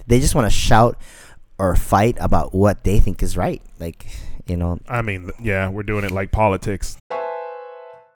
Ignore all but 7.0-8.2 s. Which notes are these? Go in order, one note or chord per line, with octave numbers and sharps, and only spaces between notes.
B4 C5 E5 G#5 A5 C#6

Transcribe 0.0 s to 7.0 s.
They just want to shout or fight about what they think is right. Like, you know. I mean, yeah, we're doing it like politics.